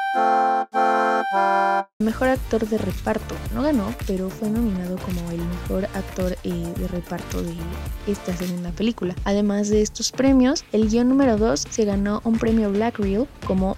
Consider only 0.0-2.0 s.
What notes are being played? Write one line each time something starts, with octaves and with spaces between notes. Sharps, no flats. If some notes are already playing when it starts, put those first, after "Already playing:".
Already playing: G5
A3 C4 F4
A3 C4 F4 G5
G3 F4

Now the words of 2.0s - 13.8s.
Mejor Actor de Reparto. No ganó, pero fue nominado como el mejor actor eh, de reparto de esta segunda película. Además de estos premios, el guion número 2 se ganó un premio Black Reel como